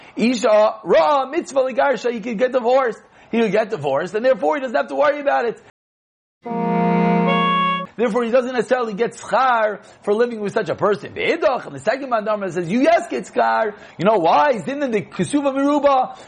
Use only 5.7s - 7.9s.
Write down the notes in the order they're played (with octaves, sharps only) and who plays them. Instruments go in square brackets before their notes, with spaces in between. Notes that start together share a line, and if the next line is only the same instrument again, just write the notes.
[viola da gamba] F3 G#3 [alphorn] A#3
[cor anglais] C#5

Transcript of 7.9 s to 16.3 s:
Therefore he doesn't necessarily get schar for living with such a person. The second mandamra says, you yes get schar. You know why? He's in the ksuba miruba.